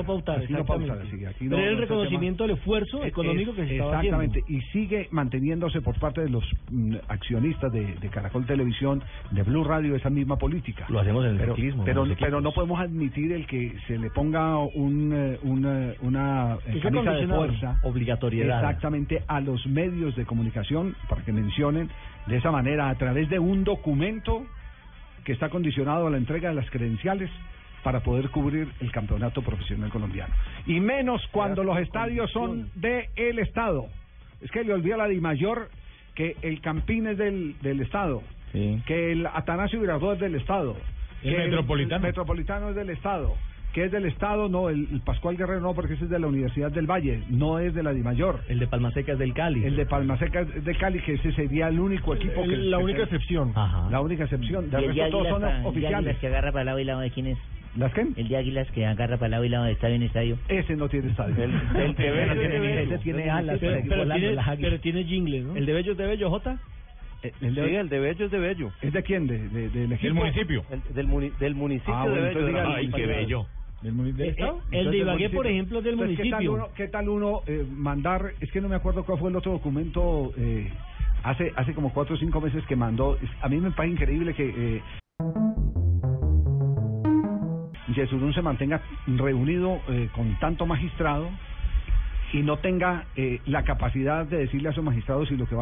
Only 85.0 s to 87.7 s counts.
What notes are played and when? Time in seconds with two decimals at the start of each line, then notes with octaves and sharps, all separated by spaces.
85.20 E3
85.36 A3
85.57 G1
85.76 F2
86.03 C3
86.22 D#2
86.46 C#3
86.61 C#3
86.77 A2
87.05 D#4
87.24 G#3
87.42 E3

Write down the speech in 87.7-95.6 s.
Yesurún se mantenga reunido eh, con tanto magistrado y no tenga eh, la capacidad de decirle a esos magistrados si lo que va